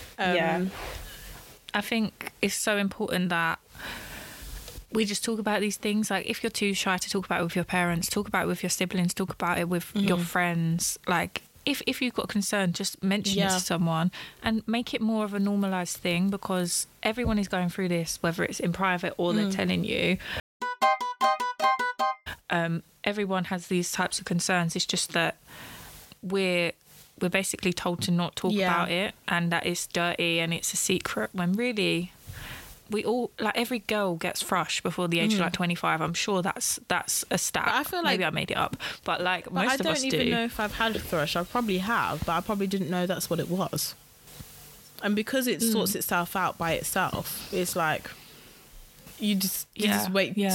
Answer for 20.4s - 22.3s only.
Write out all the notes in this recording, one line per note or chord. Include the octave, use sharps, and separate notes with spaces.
B4
D#5 G5 C6
B4
D#5 G5 C6
B4
D#5 G5 C6
B4
D#5 G5 C6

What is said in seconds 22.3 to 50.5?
Um, everyone has these types of concerns. It's just that we're we're basically told to not talk Yeah. about it and that it's dirty and it's a secret when really we all like every girl gets thrush before the age of like 25 i'm sure that's that's a stat Mm. But I feel like- maybe i made it up but like But most I of do i don't even know if I've had thrush. I probably have, but I probably didn't know that's what it was. And because it sorts itself out by itself, it's like you just you Yeah, just wait yeah.